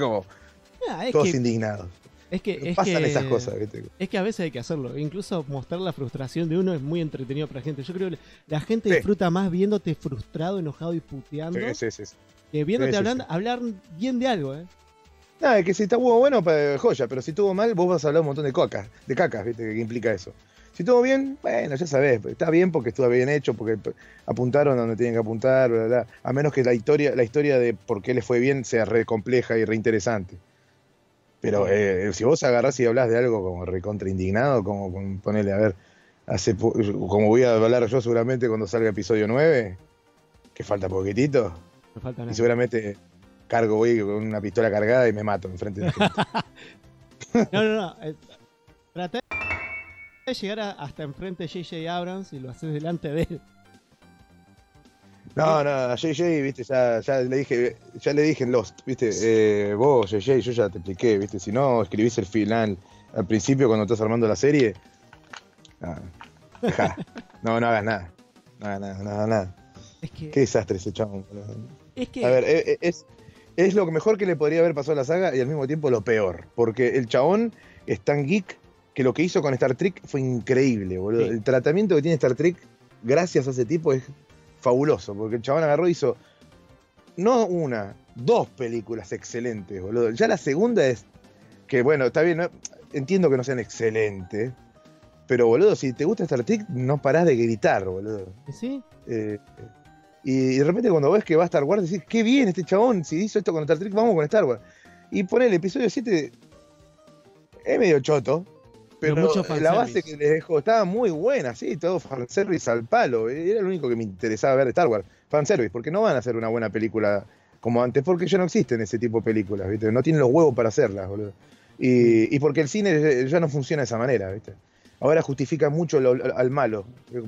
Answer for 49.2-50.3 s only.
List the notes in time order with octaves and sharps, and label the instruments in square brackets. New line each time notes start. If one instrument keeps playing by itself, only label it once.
[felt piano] D7
E7
C#7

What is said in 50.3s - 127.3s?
de llegar hasta enfrente de J.J. Abrams y lo haces delante de él. No, no, a JJ, viste, ya, ya le dije, ya le dije en Lost, viste, eh, vos, JJ, yo ya te expliqué, viste, si no escribís el final al principio cuando estás armando la serie, no, no, no hagas nada, no hagas nada, no hagas nada. Qué desastre ese chabón. Es que... A ver, eh, eh, es, es lo mejor que le podría haber pasado a la saga y al mismo tiempo lo peor, porque el chabón es tan geek que lo que hizo con Star Trek fue increíble, boludo. El tratamiento que tiene Star Trek gracias a ese tipo es fabuloso, porque el chabón agarró y hizo no una, dos películas excelentes, boludo. Ya la segunda es que, bueno, está bien, entiendo que no sean excelentes, pero, boludo, si te gusta Star Trek, no parás de gritar, boludo. ¿Sí? Eh, y de repente cuando ves que va a Star Wars, decís, qué bien este chabón, si hizo esto con Star Trek, vamos con Star Wars. Y pone el episodio 7, es medio choto, pero, la base que les dejó estaba muy buena, sí, todo fanservice al palo. Era lo único que me interesaba ver de Star Wars. Fanservice, porque no van a hacer una buena película como antes, porque ya no existen ese tipo de películas, ¿viste? No tienen los huevos para hacerlas, boludo. Y, porque el cine ya no funciona de esa manera, ¿viste? Ahora justifica mucho al malo. El